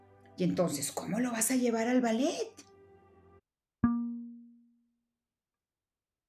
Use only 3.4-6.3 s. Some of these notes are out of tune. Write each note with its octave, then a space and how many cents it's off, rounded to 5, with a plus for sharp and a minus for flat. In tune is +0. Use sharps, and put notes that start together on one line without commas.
A#3 +25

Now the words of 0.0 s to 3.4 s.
Y entonces, ¿cómo lo vas a llevar al ballet?